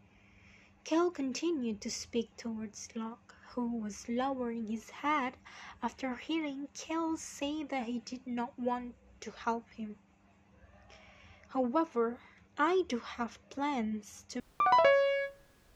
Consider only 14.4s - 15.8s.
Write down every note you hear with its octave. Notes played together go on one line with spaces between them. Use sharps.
D6
F#5
B5
E5
C#5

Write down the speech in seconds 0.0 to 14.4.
Cale continued to speak towards Locke who was lowering his head after hearing Cale say that he did not want to help him. However, I do have plans to